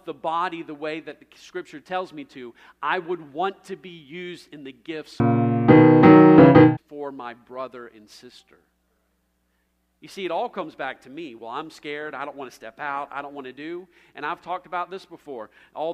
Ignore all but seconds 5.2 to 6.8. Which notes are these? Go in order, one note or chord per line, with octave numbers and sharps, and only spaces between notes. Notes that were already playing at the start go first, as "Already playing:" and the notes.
Already playing: A#2 C#3
B2 D#3
D#3 F#3
C#3 E3
B2 D#3